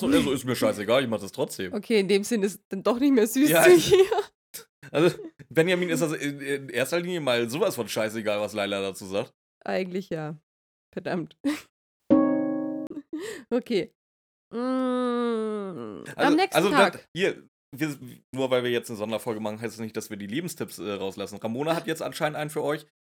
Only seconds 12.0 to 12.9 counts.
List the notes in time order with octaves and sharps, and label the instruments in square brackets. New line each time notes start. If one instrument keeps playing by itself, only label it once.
[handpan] C4 D#4 C#5